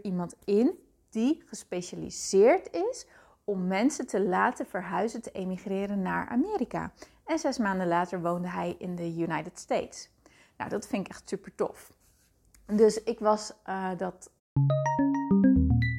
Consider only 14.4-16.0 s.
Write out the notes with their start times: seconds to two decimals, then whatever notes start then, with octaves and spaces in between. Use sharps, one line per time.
14.56 C#3
14.70 D#5
14.86 A#5
14.99 C#4
15.14 A#5
15.31 G3
15.44 C4
15.56 D#2
15.70 A#2
15.82 B6